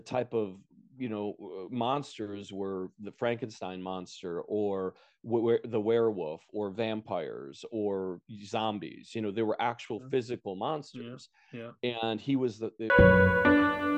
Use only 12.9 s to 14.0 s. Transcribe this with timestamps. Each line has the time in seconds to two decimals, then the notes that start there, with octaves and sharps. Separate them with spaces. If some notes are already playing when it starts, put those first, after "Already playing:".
Already playing: B4 C#5
12.99 F#2
13.45 D4